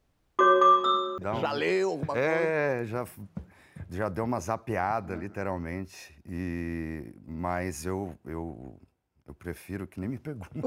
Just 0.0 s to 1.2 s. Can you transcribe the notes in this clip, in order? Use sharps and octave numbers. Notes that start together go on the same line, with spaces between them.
F#4 C#5 D6
D6
E6